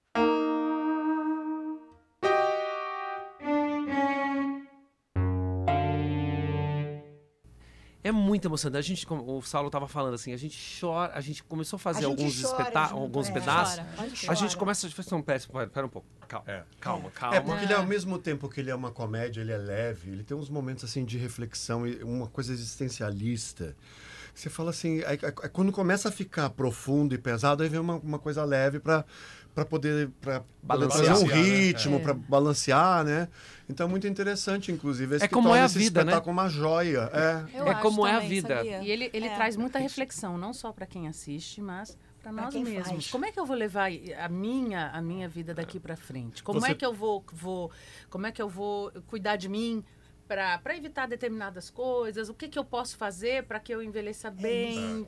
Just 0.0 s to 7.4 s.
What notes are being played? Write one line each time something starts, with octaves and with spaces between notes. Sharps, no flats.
A#3 D#4
F#4 G4 D#5 G5
D4
C#4
F#2
D3 F5